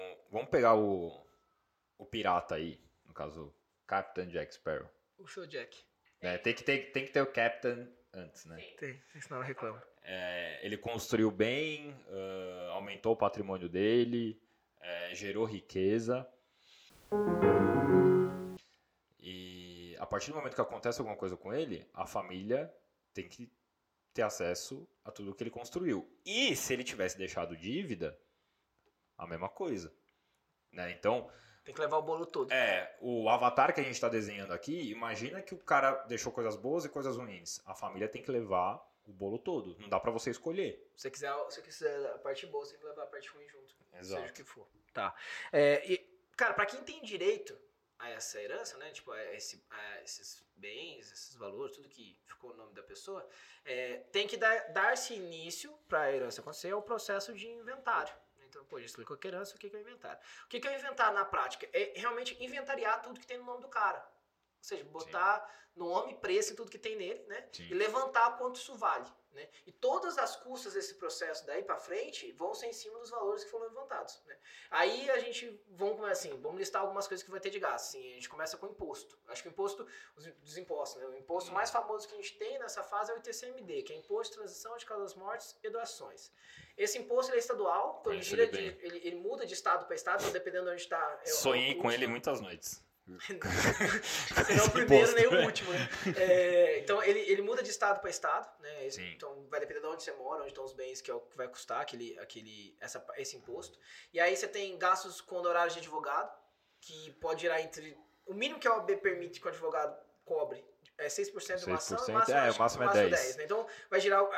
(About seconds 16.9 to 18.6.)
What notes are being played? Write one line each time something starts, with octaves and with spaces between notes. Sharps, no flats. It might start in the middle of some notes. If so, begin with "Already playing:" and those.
G#3
F3
G2 G#4 A#4
G2
C#3
F#3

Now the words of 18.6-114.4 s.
E a partir do momento que acontece alguma coisa com ele, a família tem que ter acesso a tudo que ele construiu. E se ele tivesse deixado dívida, a mesma coisa. Né? Então, Tem que levar o bolo todo. é, o avatar que a gente está desenhando aqui, imagina que o cara deixou coisas boas e coisas ruins. A família tem que levar o bolo todo. Não dá para você escolher. Se você quiser, se quiser a parte boa, você tem que levar a parte ruim junto. Exato. Seja o que for. Tá. É, e, cara, pra quem tem direito a essa herança, né? Tipo, a esse- a esses bens, esses valores, tudo que ficou no nome da pessoa, é, tem que dar- dar-se início para a herança acontecer ao processo de inventário. Então, pô, já explicou que é herança, o que que é o inventário. O que que é o inventário na prática? É realmente inventariar tudo que tem no nome do cara. Ou seja, botar nome, preço em tudo que tem nele, né? Sim. E levantar quanto isso vale, né? E todas as custas desse processo daí para frente vão ser em cima dos valores que foram levantados, né? Aí a gente, vamos começar assim, vamos listar algumas coisas que vai ter de gasto. Assim, a gente começa com imposto. Acho que o imposto, os, dos impostos, né? O imposto mais famoso que a gente tem nessa fase é o ITCMD, que é Imposto de Transição de Causas Mortes e Doações. Esse imposto ele é estadual, então ele, ele de, ele, ele muda de estado para estado, então dependendo de onde está. é o- Sonhei o com ele muitas noites. Não é o primeiro nem o último, né? É, então ele, ele muda de estado para estado, né? Sim. Então vai depender de onde você mora, onde estão os bens, que é o que vai custar aquele, aquele, essa, esse imposto. E aí você tem gastos com honorários de advogado, que pode girar entre. O mínimo que a OAB permite que o advogado cobre é 6% de uma ação, 6%, e o máximo, é, acho o máximo é 10. né? Então vai girar,